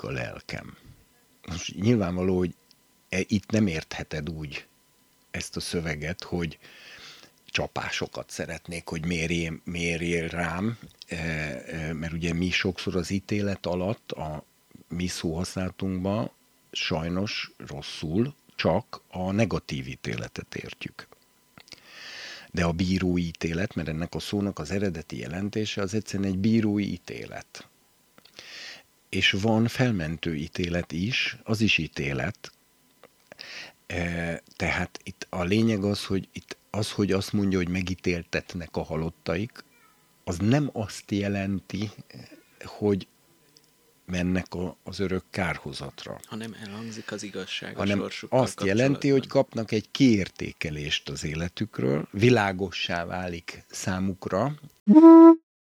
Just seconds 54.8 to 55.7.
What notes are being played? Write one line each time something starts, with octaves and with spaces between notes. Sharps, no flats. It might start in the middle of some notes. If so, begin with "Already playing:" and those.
G#3
D#4
E4